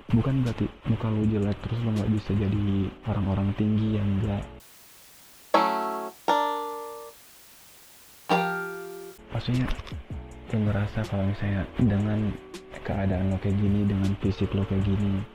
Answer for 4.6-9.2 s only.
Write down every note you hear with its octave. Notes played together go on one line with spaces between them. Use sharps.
F#3 A3 C#4 E4
D4 A#4
F3 G4 A#4 F5